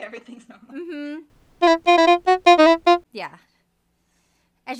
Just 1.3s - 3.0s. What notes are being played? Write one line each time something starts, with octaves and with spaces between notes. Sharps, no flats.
F4
E4
F4
E4
F4
F#4
F4
D#4
E4
F4